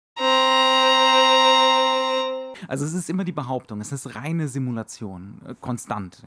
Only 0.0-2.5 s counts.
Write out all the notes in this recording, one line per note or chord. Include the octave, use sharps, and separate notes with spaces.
C4 A#5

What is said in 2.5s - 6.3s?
Also es ist immer die Behauptung, es ist reine Simulation, äh, konstant.